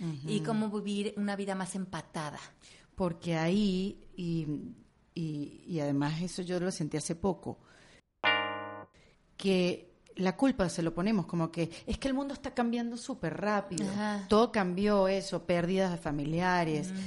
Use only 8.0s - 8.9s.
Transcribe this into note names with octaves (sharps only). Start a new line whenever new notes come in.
G#2 D4 A#4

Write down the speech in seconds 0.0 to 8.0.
y cómo vivir una vida más empatada. Porque ahí, y, y, y además eso yo lo sentí hace poco,